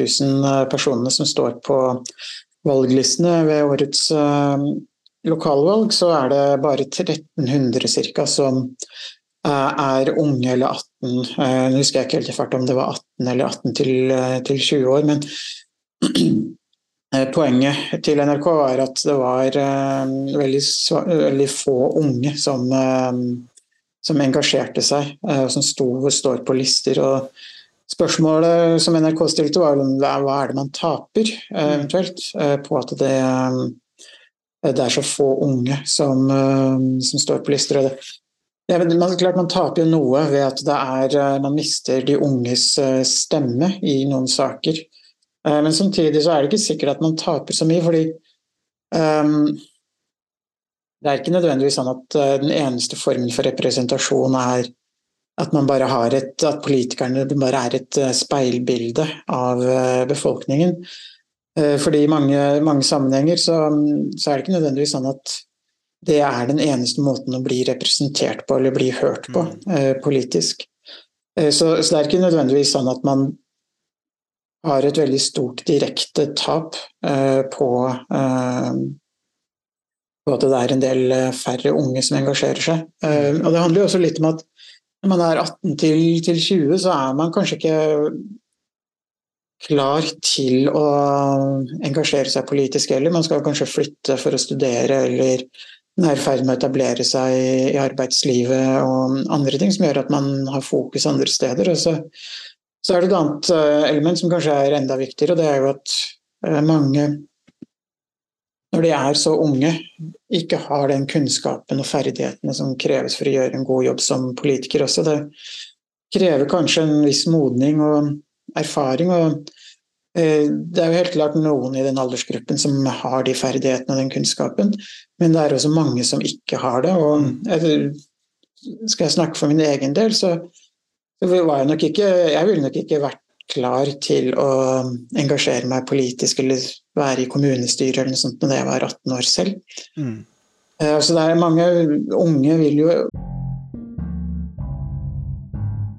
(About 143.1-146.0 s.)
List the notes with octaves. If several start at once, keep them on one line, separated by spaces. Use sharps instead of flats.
F1 C3
A#3
D2 F3 A3 A#3
F#1 C2
G1 F2 G#2 C#3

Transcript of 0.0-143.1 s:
000 eh, personene som står på valglistene ved årets uh, lokalvalg, så er det bare 1300 ca. som er unge eller 18. Eh, Nå husker jeg ikke helt i fart om det var 18 eller 18 til, til 20 år, men poenget til NRK var at det var veldig, veldig få unge som som engasjerte seg, eh, og som sto, står på lister. og Spørsmålet som NRK stilte, var om hva er det man taper, eh, eventuelt, eh, på at det, det er så få unge som, som står på lister. Og det, ja, men man, klart man taper jo noe ved at det er, man mister de unges stemme i noen saker. Men samtidig så er det ikke sikkert at man taper så mye, fordi ehm, det er ikke nødvendigvis sånn at eh, den eneste formen for representasjon er at man bare har et, at politikerne bare er et eh, speilbilde av eh, befolkningen. Fordi i mange, mange sammenhenger så, så er det ikke nødvendigvis sånn at det er den eneste måten å bli representert på eller bli hørt på mm. politisk. Så, så det er ikke nødvendigvis sånn at man har et veldig stort direkte tap på på at det er en del eh, færre unge som engasjerer seg. Eh, Og det handler jo også litt om at når man er 18 til, til 20, så er man kanskje ikke klar til å engasjere seg politisk heller. Man skal kanskje flytte for å studere eller er i ferd med å etablere seg i arbeidslivet og andre ting som gjør at man har fokus andre steder. Og så, så er det et annet eh, element som kanskje er enda viktigere, og det er jo at mange når de er så unge, ikke har den kunnskapen og ferdighetene som kreves for å gjøre en god jobb som politiker også. Det krever kanskje en viss modning og erfaring. og eh, Det er jo helt klart noen i den aldersgruppen som har de ferdighetene og den kunnskapen, men det er også mange som ikke har det. og Skal jeg snakke for min egen del, så var jeg nok ikke Jeg ville nok ikke vært klar til å engasjere meg politisk eller være i kommunestyret eller noe sånt når jeg var 18 år selv. Mm. Eh, Så det er mange unge vil jo